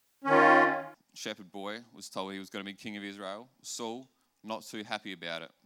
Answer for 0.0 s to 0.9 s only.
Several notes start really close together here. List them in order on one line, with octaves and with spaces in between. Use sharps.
C#4 D#3 F4